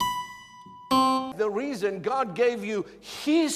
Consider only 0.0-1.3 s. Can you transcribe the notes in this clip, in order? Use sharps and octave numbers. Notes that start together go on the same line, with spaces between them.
B5
C4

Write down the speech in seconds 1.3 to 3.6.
the reason God gave you His